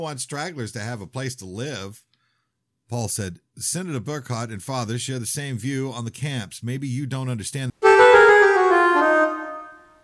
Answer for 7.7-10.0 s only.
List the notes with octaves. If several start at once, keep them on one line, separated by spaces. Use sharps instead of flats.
G4 A4
A4 B4
G#4 A#4
G#4
G4
F#4
F4
D4
D#4